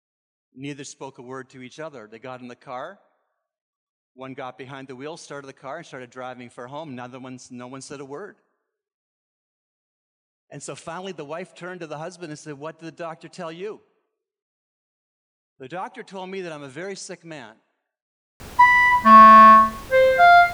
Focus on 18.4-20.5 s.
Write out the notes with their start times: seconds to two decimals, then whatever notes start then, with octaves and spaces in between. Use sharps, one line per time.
18.59 B5
19.05 A3
19.91 C5
20.18 F5